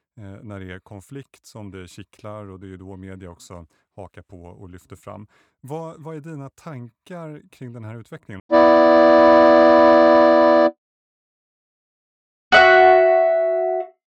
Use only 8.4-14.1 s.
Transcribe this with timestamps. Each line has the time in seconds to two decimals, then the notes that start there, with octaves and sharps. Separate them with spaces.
8.52 B3 E4 D5
12.52 F#4 E5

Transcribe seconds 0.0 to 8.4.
Eh, när det är konflikt som det kittlar och det är då media också hakar på och lyfter fram. Vad, vad är dina tankar kring den här utvecklingen?